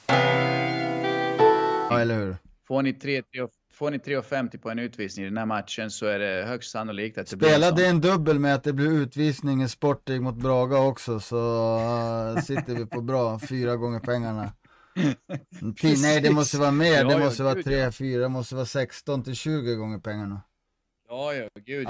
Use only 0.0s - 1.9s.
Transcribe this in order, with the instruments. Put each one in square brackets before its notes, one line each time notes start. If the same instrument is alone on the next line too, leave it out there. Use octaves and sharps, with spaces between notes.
[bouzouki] C3 B3 [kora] E3 C#4 [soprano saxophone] F5
[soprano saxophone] G4
[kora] E4 A4 E5 [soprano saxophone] F#4